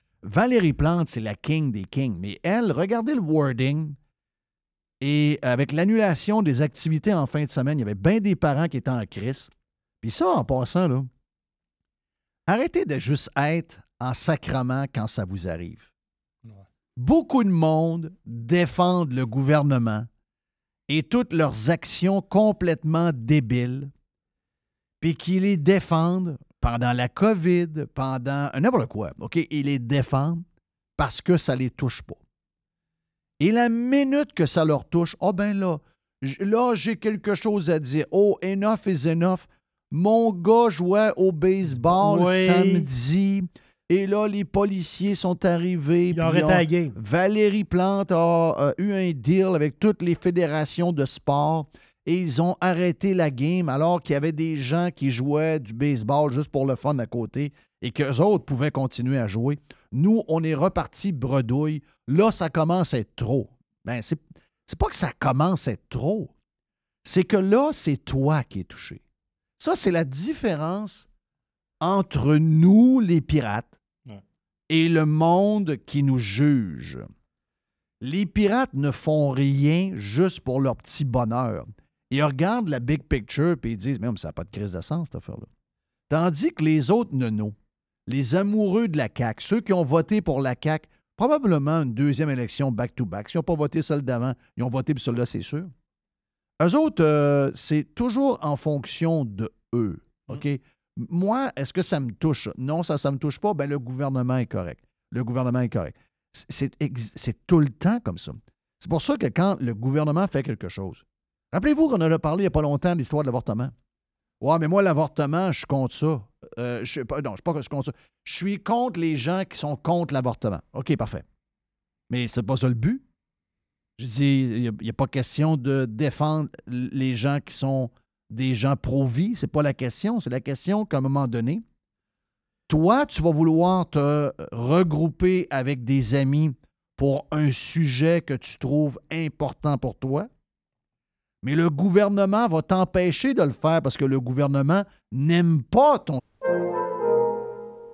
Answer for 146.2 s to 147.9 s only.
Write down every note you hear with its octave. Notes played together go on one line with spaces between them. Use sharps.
A#2 F3 G#3 A#4 C5
A4 B4
B2 G#3 G#4 A#4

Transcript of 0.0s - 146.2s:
Valérie Plante, c'est la king des kings. Mais elle, regardez le wording. Et avec l'annulation des activités en fin de semaine, il y avait bien des parents qui étaient en crise. Puis ça, en passant, là, arrêtez de juste être en sacrement quand ça vous arrive. Beaucoup de monde défendent le gouvernement et toutes leurs actions complètement débiles, puis qu'ils les défendent pendant la COVID, pendant n'importe quoi. OK? Ils les défendent parce que ça ne les touche pas. Et la minute que ça leur touche, oh ben là, là, j'ai quelque chose à dire. Oh, enough is enough. Mon gars jouait au baseball samedi. Et là, les policiers sont arrivés. Ils ont arrêté la game. Valérie Plante a, eu un deal avec toutes les fédérations de sport et ils ont arrêté la game alors qu'il y avait des gens qui jouaient du baseball juste pour le fun à côté et qu'eux autres pouvaient continuer à jouer. Nous, on est reparti bredouille. Là, ça commence à être trop. Ben, c'est, c'est pas que ça commence à être trop. C'est que là, c'est toi qui es touché. Ça, c'est la différence entre nous, les pirates, et le monde qui nous juge. Les pirates ne font rien juste pour leur petit bonheur. Ils regardent la big picture et ils disent Même ça n'a pas de crise de sens, cette affaire-là. Tandis que les autres nonos, les amoureux de la CAQ, ceux qui ont voté pour la CAQ, probablement une deuxième élection back-to-back. S'ils n'ont pas voté celle d'avant, ils ont voté pour celle-là, c'est sûr. Eux autres, euh, c'est toujours en fonction de eux. Mm. OK? Moi, est-ce que ça me touche? Non, ça ne me touche pas. Ben, le gouvernement est correct. Le gouvernement est correct. C'est tout le temps comme ça. C'est pour ça que quand le gouvernement fait quelque chose, Rappelez-vous qu'on en a parlé il n'y a pas longtemps de l'histoire de l'avortement. Ouais, mais moi, l'avortement, je compte ça. Euh, je, je suis pas compte ça. Je suis contre les gens qui sont contre l'avortement. OK, parfait. Mais c'est pas ça le but. Je dis, il n'y a, pas question de défendre les gens qui sont des gens pro-vie. C'est pas la question. C'est la question qu'à un moment donné, toi, tu vas vouloir te regrouper avec des amis pour un sujet que tu trouves important pour toi mais le gouvernement va t'empêcher de le faire parce que le gouvernement n'aime pas ton